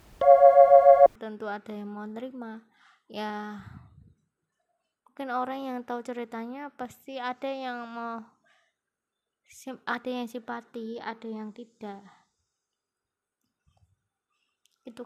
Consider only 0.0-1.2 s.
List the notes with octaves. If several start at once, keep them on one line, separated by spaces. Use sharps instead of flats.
C#5 F5